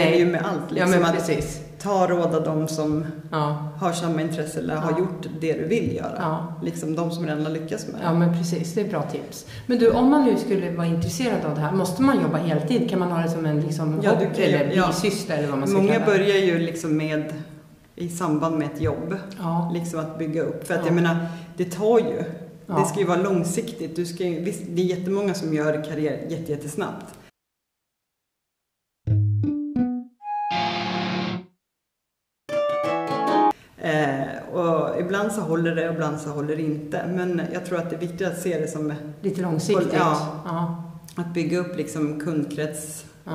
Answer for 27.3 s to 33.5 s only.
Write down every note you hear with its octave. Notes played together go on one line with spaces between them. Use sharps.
G#2
D4
B3
G#5
F#2 A2 F#3 F4
D5 F5
F#5
E3 C#5 E5
A3 C#4
F#3 G#3 D#4 F4